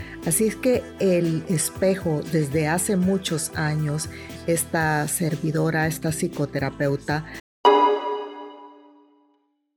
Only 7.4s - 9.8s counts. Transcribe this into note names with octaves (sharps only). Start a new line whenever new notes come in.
D4 G#4 B5